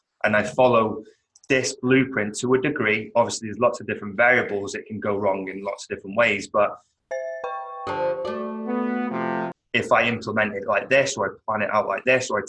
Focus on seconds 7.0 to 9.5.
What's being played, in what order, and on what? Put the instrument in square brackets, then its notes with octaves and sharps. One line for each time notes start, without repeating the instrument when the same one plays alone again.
[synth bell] C5 E5 A6
B4 G5 C#6
[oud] D3 F3 [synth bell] G4 A5
[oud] A3 D5 [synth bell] F#4
[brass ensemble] B3
C3 F3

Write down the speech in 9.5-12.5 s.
if I implement it like this, or I plan it out like this, or I